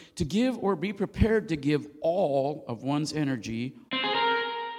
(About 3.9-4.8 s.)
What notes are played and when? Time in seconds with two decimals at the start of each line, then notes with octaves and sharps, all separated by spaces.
3.93 C4
4.04 G#4
4.15 A#4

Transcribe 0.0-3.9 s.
to give or be prepared to give all of one's energy